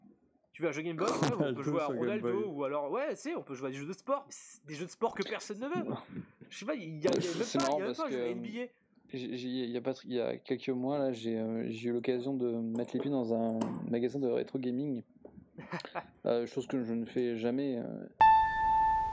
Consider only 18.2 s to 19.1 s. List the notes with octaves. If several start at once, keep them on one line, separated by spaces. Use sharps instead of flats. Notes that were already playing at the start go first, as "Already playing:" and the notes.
A5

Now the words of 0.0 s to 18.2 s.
Tu vas à un jeu Game Boy, ouais, on peut jouer à Ronaldo, ou alors, ouais, tu sais, on peut jouer à des jeux de sport, mais c'est des jeux de sport que personne ne veut. Je sais pas, il y a, il y a même C'est pas, il y a même pas que- NBA. J'ai- j'ai- Il y, a pas, il y a quelques mois, là, j'ai euh, j'ai eu l'occasion de mettre les pieds dans un magasin de rétro gaming. Euh, chose que je ne fais jamais.